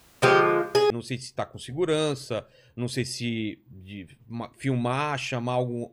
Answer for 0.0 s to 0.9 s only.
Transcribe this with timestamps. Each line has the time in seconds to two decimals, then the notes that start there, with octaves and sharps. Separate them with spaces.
0.22 D3 F3 G#3 G4
0.75 G#4